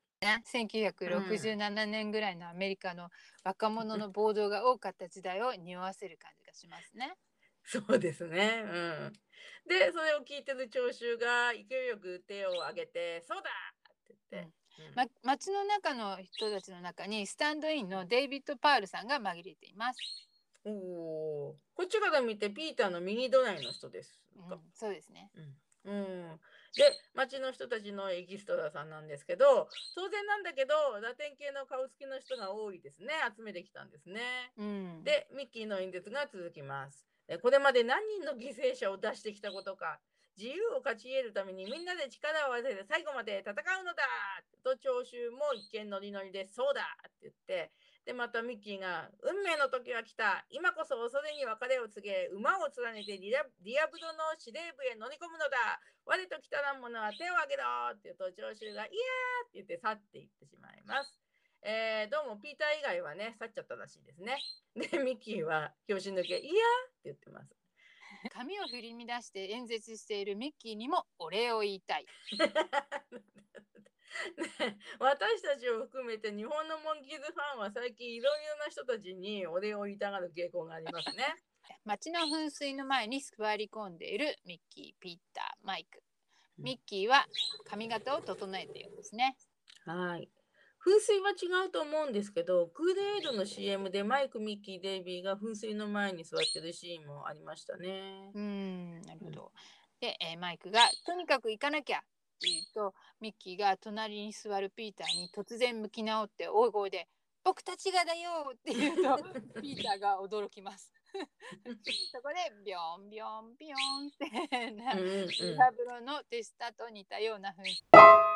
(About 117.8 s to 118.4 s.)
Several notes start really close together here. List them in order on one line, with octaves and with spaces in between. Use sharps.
E5 D#6 C6